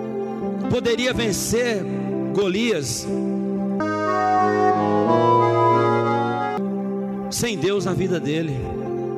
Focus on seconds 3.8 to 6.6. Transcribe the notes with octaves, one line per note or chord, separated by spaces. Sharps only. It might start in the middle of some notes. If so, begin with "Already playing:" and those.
Already playing: G#2 D#4
F#4
G#2 G#3
G#2 E3
A#2 E4
G#4
C#4
F#3
G#4